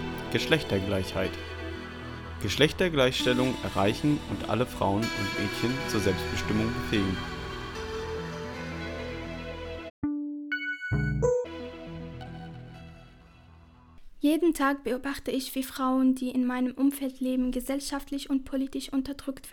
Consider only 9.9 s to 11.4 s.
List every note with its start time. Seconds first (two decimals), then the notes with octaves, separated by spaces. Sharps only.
10.03 D4
10.52 F#6 C#7
10.92 B1 D3 G#3
11.22 A#4 B4